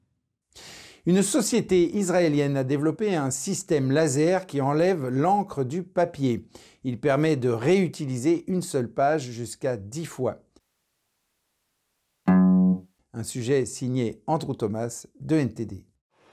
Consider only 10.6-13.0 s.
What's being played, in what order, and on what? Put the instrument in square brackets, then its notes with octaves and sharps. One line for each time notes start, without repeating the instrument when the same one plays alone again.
[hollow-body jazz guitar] F#2